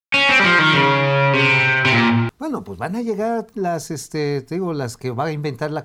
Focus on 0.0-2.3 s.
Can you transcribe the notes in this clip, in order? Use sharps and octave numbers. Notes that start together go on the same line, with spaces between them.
C#4
C4
G3
F3
D#3
C#3
C3
C3
A#2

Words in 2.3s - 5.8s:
Bueno, pues van a llegar las, este, te digo, las que va a inventar la